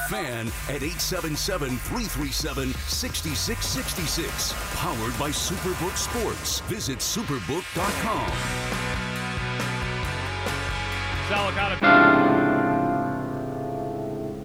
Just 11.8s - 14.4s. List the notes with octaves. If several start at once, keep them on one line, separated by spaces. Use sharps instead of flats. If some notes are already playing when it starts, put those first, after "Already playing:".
C#2 A2 C3 F3 D4 F5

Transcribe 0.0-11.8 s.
fan at 877 337 6666. Powered by Superbook Sports. Visit superbook.com. Sal Licata